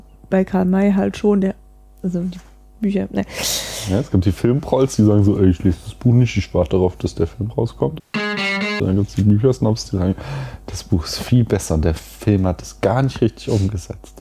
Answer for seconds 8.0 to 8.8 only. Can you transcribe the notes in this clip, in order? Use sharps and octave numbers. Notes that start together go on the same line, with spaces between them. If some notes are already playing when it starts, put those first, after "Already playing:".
G#3
G3
G#3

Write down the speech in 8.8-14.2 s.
Und dann gibt es die Büchersnobs, die sagen, das Buch ist viel besser und der Film hat es gar nicht richtig umgesetzt.